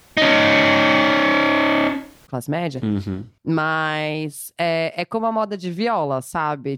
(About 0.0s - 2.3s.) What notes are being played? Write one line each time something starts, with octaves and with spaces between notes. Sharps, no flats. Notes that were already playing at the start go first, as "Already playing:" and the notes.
C#4 D#4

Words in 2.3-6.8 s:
classe média. Uhum. Mas é, é como a moda de viola, sabe?